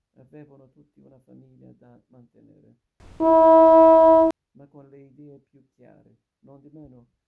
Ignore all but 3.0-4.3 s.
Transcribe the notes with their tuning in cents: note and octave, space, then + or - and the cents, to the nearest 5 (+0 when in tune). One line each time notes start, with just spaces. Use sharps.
E4 -30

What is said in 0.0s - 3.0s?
avevano tutti una famiglia da mantenere,